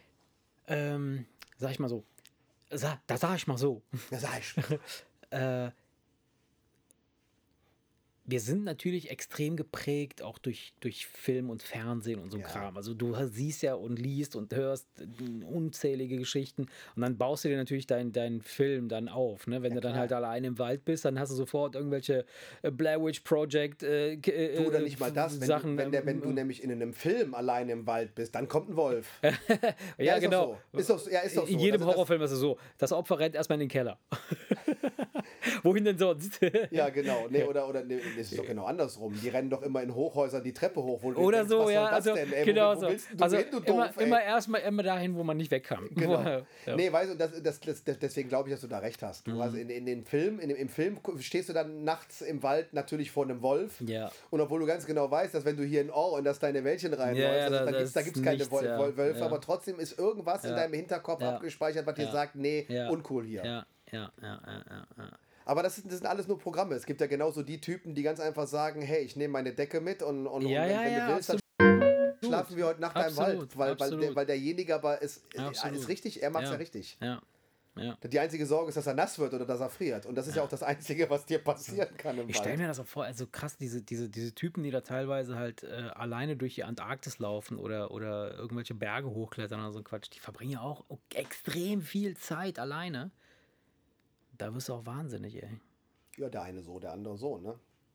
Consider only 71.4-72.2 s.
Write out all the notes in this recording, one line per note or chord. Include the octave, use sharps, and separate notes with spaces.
G2 F4 A#4 F5 C6 G6
B3 C#5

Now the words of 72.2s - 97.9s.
schlafen wir heute Nacht da im Absolut, Wald. Weil, weil, der, absolut. weil derjenige aber ist, Absolut. ist richtig, er macht es ja. Richtig. Ja, ja. Die einzige Sorge ist, dass er nass wird oder dass er friert. Und das ist ja, auch das Einzige, was dir passieren kann im Ich stelle mir das auch vor, also krass, diese, diese, diese Typen, die da teilweise halt äh, alleine durch die Antarktis laufen oder, oder irgendwelche Berge hochklettern oder so Quatsch, die verbringen ja auch extrem viel Zeit alleine. Da wirst du auch wahnsinnig, ey. Ja, der eine so, der andere so, ne?